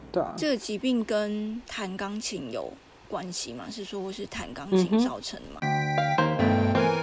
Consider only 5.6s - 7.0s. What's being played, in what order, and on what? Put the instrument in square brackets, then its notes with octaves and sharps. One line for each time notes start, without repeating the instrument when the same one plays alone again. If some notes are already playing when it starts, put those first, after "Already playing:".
[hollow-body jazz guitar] D2 [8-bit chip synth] G5 B6
[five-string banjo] F5
[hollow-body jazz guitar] D#2 [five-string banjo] A#3 C5
[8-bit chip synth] G2 G5 [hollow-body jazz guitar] B2 A3
[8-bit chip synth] E3 A#4 G#5 [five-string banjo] C4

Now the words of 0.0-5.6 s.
对啊，这个疾病跟弹钢琴有关系吗？是说是弹钢琴造成的吗？